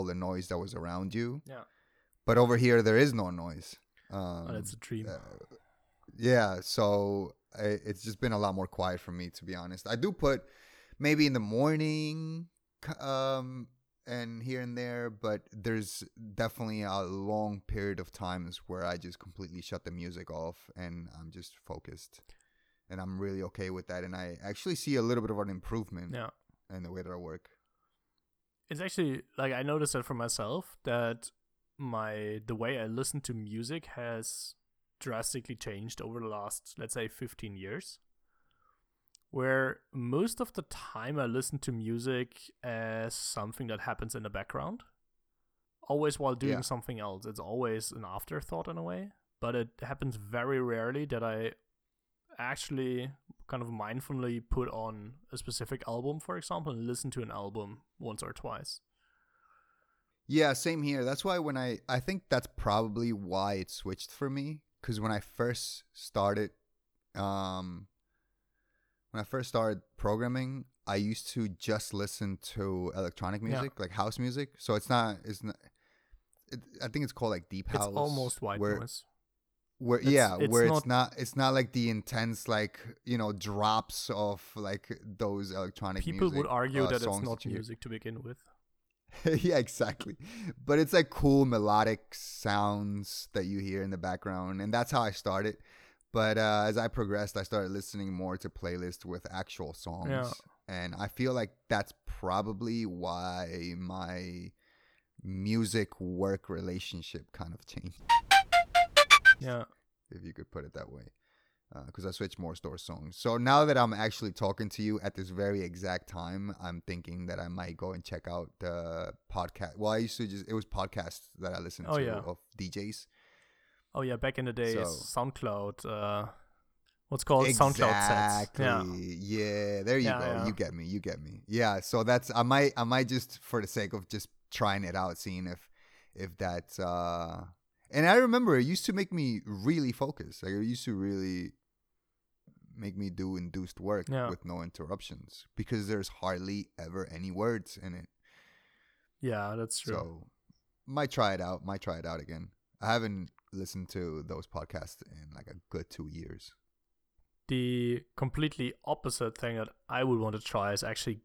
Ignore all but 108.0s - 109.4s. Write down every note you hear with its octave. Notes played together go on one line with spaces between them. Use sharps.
A#5
G5
F5
F5
D5
D6
G6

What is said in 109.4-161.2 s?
Yeah. if you could put it that way. Because I switched more store songs. So now that I'm actually talking to you at this very exact time, I'm thinking that I might go and check out the podcast. Well, I used to just, it was podcasts that I listened Oh, to yeah. of DJs. Oh yeah, back in the days, So- SoundCloud. Uh, what's called SoundCloud sets. Yeah. Yeah, there you Yeah, go. yeah. You get me. You get me. Yeah. So that's I might I might just for the sake of just trying it out, seeing if if that's uh and I remember it used to make me really focus. Like it used to really make me do induced work Yeah. with no interruptions because there's hardly ever any words in it. Yeah, that's true. So might try it out. Might try it out again. I haven't listened to those podcasts in like a good two years. the completely opposite thing that I would want to try is actually